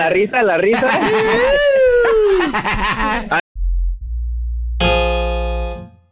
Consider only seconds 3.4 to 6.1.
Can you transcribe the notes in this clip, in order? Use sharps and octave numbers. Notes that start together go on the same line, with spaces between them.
F1
A#1
F3 G#4